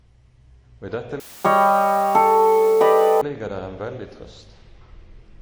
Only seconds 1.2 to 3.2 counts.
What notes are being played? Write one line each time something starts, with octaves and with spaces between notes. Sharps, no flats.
G3 C#5 D#5
A4
G4 B4 D5 D#5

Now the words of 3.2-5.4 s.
ligger det en veldig trøst.